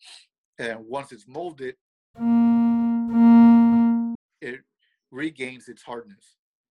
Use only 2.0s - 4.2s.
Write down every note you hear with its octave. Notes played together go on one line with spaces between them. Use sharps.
A#3
A#3